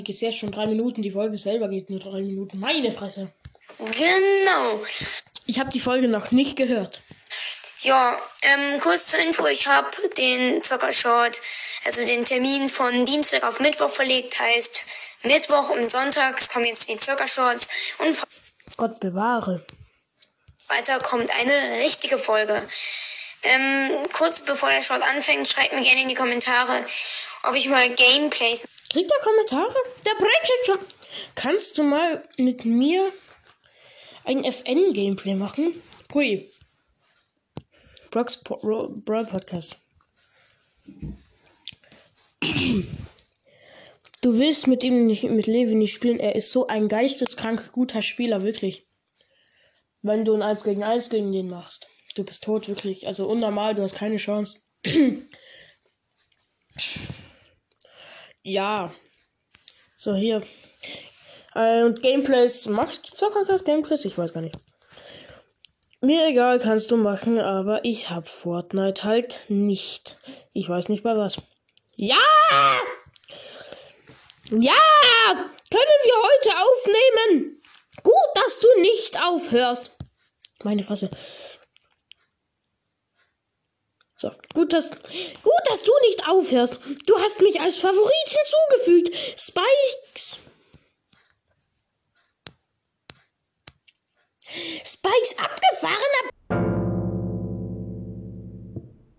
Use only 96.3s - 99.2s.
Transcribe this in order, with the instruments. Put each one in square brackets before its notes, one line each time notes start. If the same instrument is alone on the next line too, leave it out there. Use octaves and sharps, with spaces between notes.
[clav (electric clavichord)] B1 A2 F3 A4 D5 F5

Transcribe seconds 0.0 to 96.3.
geht jetzt schon drei Minuten. Die Folge selber geht nur drei Minuten. Meine Fresse. Genau. Ich habe die Folge noch nicht gehört. Ja, ähm, kurz zur Info, ich habe den Zuckershort, also den Termin von Dienstag auf Mittwoch verlegt, heißt Mittwoch und Sonntags kommen jetzt die Zuckershorts und Gott bewahre. weiter kommt eine richtige Folge. Ähm, kurz bevor der Short anfängt, schreibt mir gerne in die Kommentare, ob ich mal Gameplays Kriegt er Kommentare? Der Break kriegt schon. Kannst du mal mit mir ein FN-Gameplay machen? Pui. Brocks Brawl Podcast. Du willst mit ihm nicht, mit Levi nicht spielen. Er ist so ein geisteskrank guter Spieler, wirklich. Wenn du ein 1 gegen 1 gegen den machst. Du bist tot, wirklich. Also unnormal, du hast keine Chance. ja. So, hier. Äh, und Gameplays. Macht Zockercast Gameplays? Ich weiß gar nicht. Mir egal, kannst du machen, aber ich hab Fortnite halt nicht. Ich weiß nicht bei was. Ja! Ja! Können wir heute aufnehmen? Gut, dass du nicht aufhörst. Meine Fresse. So, gut, dass, gut, dass du nicht aufhörst. Du hast mich als Favorit hinzugefügt. Spikes. Spikes abgefahrener